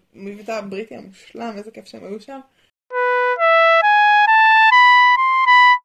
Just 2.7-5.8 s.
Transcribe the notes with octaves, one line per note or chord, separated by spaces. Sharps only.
B4
E5
G#5
A5
B5
C6
B5